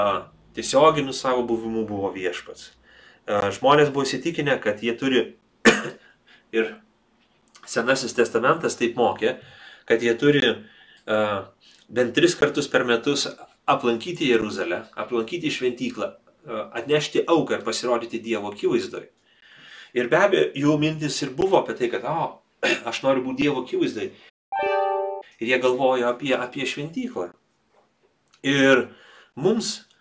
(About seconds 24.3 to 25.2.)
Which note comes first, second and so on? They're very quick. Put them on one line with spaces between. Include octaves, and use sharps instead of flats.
G5 A5 D5 G4 G#4